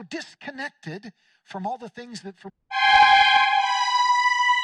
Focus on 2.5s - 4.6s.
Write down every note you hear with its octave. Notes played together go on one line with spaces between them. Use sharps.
G5 G#5 C6
B5